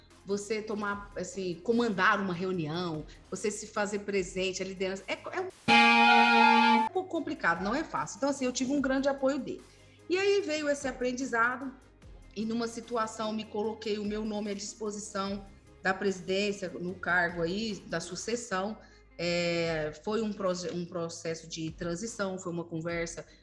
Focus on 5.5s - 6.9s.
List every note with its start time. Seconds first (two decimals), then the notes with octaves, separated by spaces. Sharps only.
5.69 A#3 G#5
6.07 F#5
6.38 A5